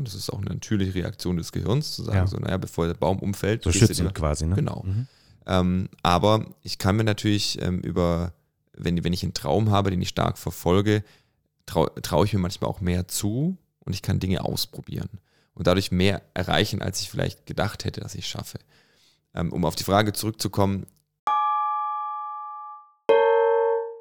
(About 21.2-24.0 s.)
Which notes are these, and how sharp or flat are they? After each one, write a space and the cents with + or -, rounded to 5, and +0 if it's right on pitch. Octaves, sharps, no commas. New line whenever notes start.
G#5 +30 D6 +0
A#4 -20 C#5 +0 A5 +0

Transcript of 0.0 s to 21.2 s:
Das ist auch eine natürliche Reaktion des Gehirns, zu sagen, Ja. so, naja, bevor der Baum umfällt. So lieber- quasi, ne? Genau. Mhm. Ähm, aber ich kann mir natürlich ähm, über, wenn, wenn ich einen Traum habe, den ich stark verfolge, traue trau ich mir manchmal auch mehr zu und ich kann Dinge ausprobieren und dadurch mehr erreichen, als ich vielleicht gedacht hätte, dass ich schaffe. Ähm, um auf die Frage zurückzukommen,